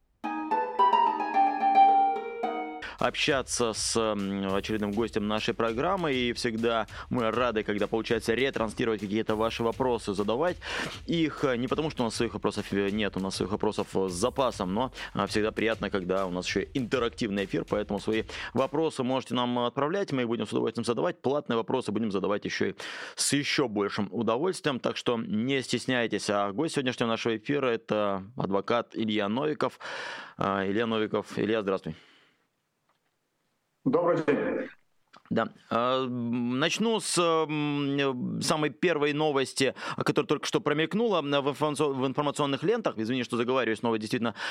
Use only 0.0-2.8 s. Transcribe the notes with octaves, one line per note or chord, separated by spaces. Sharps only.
D#4 G#5
B4 A5
G4 B5
A#5
D#4 A5
G#5
D4 G5
G#5
D4 G5
G5
A#4
A#4
D#4 F#5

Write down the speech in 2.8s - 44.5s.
общаться с очередным гостем нашей программы. И всегда мы рады, когда получается ретранслировать какие-то ваши вопросы, задавать их. Не потому, что у нас своих вопросов нет, у нас своих вопросов с запасом, но всегда приятно, когда у нас еще интерактивный эфир, поэтому свои вопросы можете нам отправлять, мы их будем с удовольствием задавать. Платные вопросы будем задавать еще и с еще большим удовольствием так что не стесняйтесь. А гость сегодняшнего нашего эфира– это адвокат Илья Новиков. А, Илья Новиков. Илья, здравствуй. Добрый день. Да. А, начну с самой первой новости, которая только что промелькнула в информационных лентах. Извини, что заговариваю снова действительно